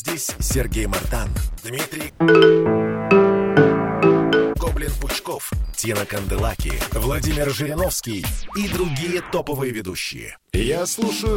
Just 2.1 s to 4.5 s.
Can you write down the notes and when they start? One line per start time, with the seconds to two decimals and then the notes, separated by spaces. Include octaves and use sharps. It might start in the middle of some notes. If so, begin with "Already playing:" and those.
2.20 E3
2.28 A4
2.35 G4
2.42 A4
2.66 A2
3.11 G3 G4
3.57 A1 A4
4.03 E3 G4
4.33 A4